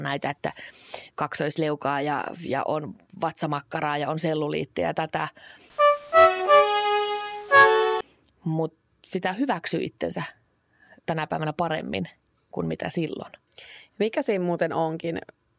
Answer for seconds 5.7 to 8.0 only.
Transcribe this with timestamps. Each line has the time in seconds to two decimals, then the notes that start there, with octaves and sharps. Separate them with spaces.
5.80 D5
6.14 F#4 E5
6.48 G#4 D5
7.52 F#4 A4 C#5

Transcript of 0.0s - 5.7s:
näitä, että kaksoisleukaa ja, ja on vatsamakkaraa ja on selluliittiä ja tätä,